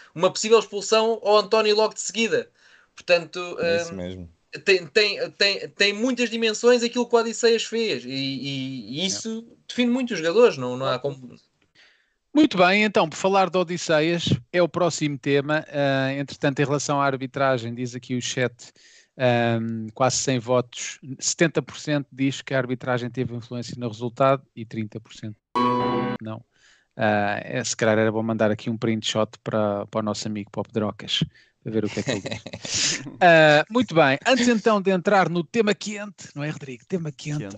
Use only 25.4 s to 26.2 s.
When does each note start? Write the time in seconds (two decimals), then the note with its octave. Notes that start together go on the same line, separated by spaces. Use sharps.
25.55 B2 B5 C#6
25.80 C#2